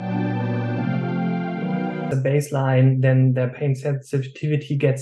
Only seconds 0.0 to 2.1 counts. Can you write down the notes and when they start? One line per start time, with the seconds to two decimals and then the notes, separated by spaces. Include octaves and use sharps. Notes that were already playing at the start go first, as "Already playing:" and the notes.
Already playing: A#2 F#3 B3 D4 G5 A5
0.71 C3 F3 A3 F5 G5
1.51 D#3 F#3 B3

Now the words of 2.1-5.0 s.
a baseline, then the pain sensitivity gets